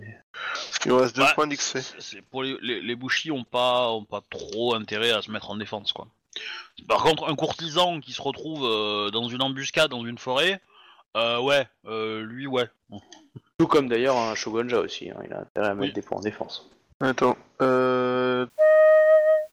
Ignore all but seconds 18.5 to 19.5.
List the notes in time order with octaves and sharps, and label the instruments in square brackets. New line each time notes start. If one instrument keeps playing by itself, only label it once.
[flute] D#5